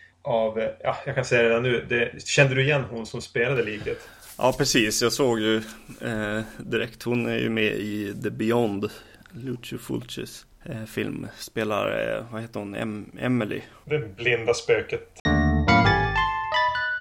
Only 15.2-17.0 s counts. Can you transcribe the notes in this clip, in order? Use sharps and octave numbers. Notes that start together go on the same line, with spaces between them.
D#2 D3 A3 A#6
F#2 A2 A#3 F5 B5 C#7
G#1 G4 G#5 A6
A5 C6
D#5 B5 A6
F#6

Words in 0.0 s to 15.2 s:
Av, ja, jag kan säga det redan nu, det, kände du igen hon som spelade liket? Ja, precis. Jag såg ju eh, direkt. Hon är ju med i The Beyond, Lucio Fulcis eh, film. Spelar, eh, vad heter hon, em Emily. Det blinda spöket.